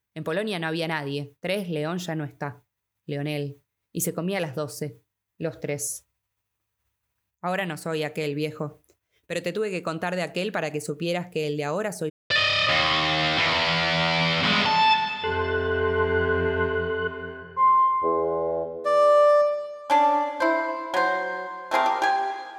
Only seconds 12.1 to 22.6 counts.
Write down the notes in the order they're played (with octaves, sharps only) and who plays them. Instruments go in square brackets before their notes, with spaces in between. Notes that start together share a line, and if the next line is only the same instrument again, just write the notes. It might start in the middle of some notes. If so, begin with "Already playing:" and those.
[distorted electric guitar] D5 D#5
D#2
E2
G2 G#3
A5
[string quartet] F2 C3 [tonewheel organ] A4 C6 F#6
[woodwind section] C6
E2
[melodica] D5
[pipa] C#4 D4 D5
E4 C5
F#3 C5
A3 C4 G#4 A#4
G4
G4 G#5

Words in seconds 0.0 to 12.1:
En Polonia no había nadie. Tres, León ya no está. Leonel. Y se comía a las doce. Los tres. Ahora no soy aquel viejo. Pero te tuve que contar de aquel para que supieras que el de ahora soy